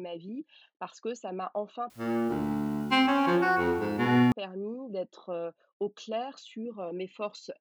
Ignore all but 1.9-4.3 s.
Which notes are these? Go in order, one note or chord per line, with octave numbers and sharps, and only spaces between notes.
A#2
D2
C4
C#4
F3
F#4
F2
G#2
B2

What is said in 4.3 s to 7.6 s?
permis d'être au clair sur mes forces,